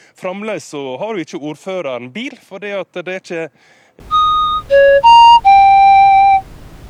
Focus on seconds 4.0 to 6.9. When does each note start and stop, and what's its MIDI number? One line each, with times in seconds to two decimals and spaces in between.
4.11 4.57 87
4.70 4.97 73
5.03 5.36 82
5.45 6.36 79